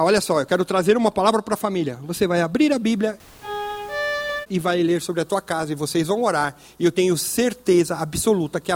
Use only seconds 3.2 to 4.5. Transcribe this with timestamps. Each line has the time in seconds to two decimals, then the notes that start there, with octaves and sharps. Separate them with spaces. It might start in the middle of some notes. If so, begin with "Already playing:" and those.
3.43 G#4
3.90 D5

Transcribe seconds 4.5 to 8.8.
e vai ler sobre a tua casa e vocês vão orar. E eu tenho certeza absoluta que a